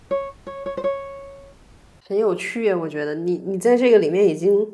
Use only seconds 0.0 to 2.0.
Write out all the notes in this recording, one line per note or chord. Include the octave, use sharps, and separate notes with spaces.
C#5
C#5
C#5
C5
C#5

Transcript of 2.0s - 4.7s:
很有趣，我觉得你你在这个里面已经